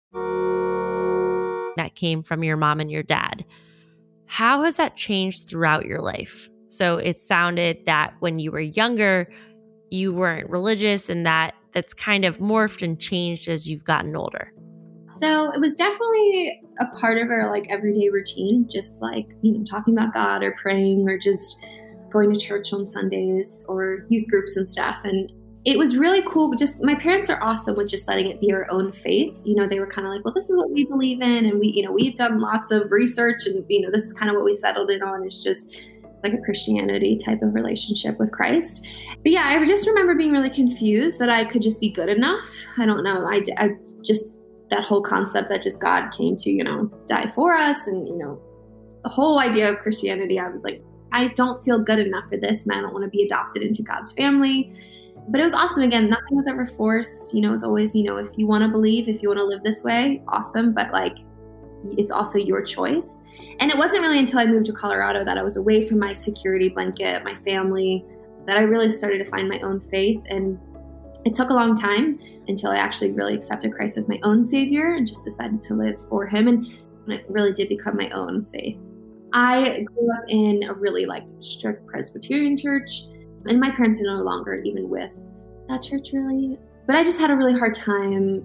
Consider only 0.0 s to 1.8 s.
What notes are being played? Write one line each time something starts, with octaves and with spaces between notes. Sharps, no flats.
D2 F#3 F#4 A#4 D6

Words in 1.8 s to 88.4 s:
that came from your mom and your dad. How has that changed throughout your life? So it sounded that when you were younger, you weren't religious and that that's kind of morphed and changed as you've gotten older. So it was definitely a part of our like everyday routine, just like, you know, talking about God or praying or just going to church on Sundays or youth groups and stuff. And it was really cool. Just my parents are awesome with just letting it be our own faith. You know, they were kind of like, well, this is what we believe in. And we, you know, we've done lots of research and, you know, this is kind of what we settled in on. It's just like a Christianity type of relationship with Christ. But yeah, I just remember being really confused that I could just be good enough. I don't know. I, I just, that whole concept that just God came to, you know, die for us and, you know, the whole idea of Christianity, I was like, I don't feel good enough for this and I don't want to be adopted into God's family but it was awesome again nothing was ever forced you know it was always you know if you want to believe if you want to live this way awesome but like it's also your choice and it wasn't really until i moved to colorado that i was away from my security blanket my family that i really started to find my own faith and it took a long time until i actually really accepted christ as my own savior and just decided to live for him and it really did become my own faith i grew up in a really like strict presbyterian church and my parents are no longer even with that church really. But I just had a really hard time.